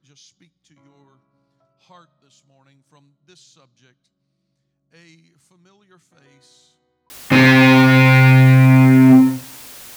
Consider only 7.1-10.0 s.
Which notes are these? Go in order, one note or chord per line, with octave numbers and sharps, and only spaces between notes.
C3 C4